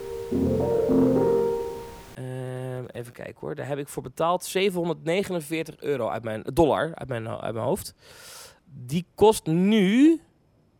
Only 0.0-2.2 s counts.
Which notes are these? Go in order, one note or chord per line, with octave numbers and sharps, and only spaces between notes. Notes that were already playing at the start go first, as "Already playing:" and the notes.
Already playing: G4 A#4
F2 C3 G3 A#3
A4 C5
C5
A#4 D5
A4 C5
C3 F3 A3 C4 A#4
C5
G4 A#4